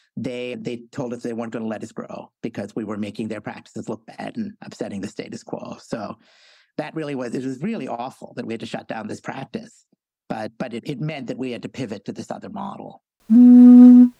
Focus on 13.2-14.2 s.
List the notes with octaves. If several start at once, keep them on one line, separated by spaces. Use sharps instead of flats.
A3
B3